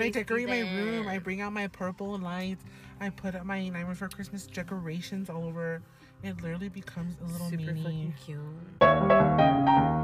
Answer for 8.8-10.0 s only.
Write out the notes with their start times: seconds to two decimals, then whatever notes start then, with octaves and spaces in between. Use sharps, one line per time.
8.81 D#2 C#5 E5
9.01 G3
9.10 C#5 E5
9.19 D#2
9.38 C#3 D#5 G5
9.57 C#3
9.67 G5 A#5
9.77 D#2